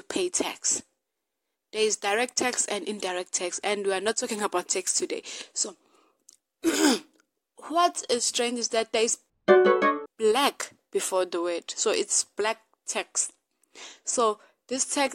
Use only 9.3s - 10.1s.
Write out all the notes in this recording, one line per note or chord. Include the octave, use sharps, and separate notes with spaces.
F#4 C5 D5
A4 B4 C#5
D4 C#5 D#5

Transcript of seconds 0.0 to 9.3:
pay tax. There is direct tax and indirect tax, and we are not talking about tax today. So, what is strange is that there is